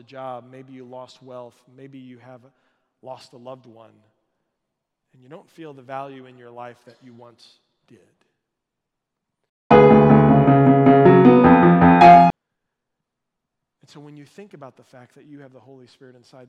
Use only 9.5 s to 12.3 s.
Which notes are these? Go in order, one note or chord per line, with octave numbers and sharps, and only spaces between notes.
D2 G#4 B4
D2
D2
C#3
C#3
C#3
C#3
F#3
B3
F2
F3
F2
F3 F5 G#5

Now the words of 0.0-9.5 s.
a job, maybe you lost wealth, maybe you have lost a loved one, and you don't feel the value in your life that you once did.